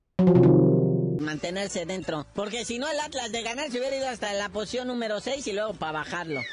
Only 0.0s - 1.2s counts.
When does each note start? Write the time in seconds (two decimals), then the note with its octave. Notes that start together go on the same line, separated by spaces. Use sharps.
0.19 F#3
0.27 F3
0.35 C3
0.43 D#3